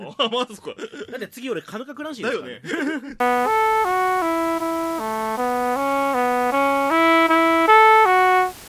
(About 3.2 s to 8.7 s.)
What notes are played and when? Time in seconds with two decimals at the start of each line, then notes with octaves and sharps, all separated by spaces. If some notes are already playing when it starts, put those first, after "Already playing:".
Already playing: B3
3.47 A4
3.85 F#4
4.22 E4
4.60 E4
4.99 A3
5.38 B3
5.76 C#4
6.14 B3
6.52 C#4
6.91 E4
7.29 E4
7.68 A4
8.06 F#4